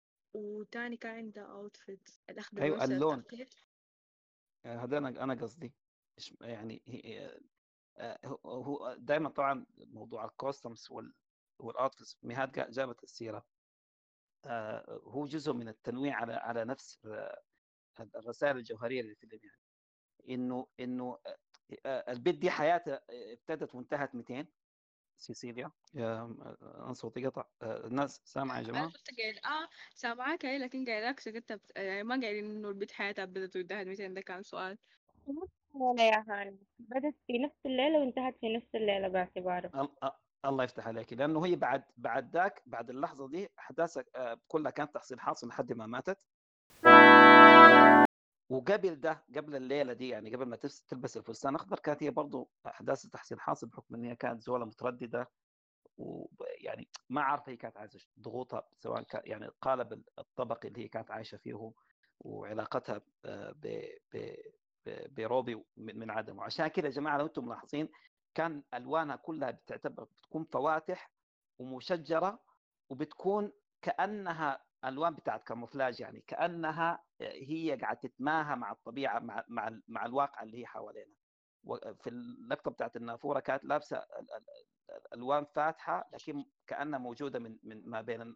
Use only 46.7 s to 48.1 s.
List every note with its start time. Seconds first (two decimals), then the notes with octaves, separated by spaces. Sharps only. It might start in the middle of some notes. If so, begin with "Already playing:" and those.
46.86 B2 A3 D4 E4
47.68 E2 B2 A3 D4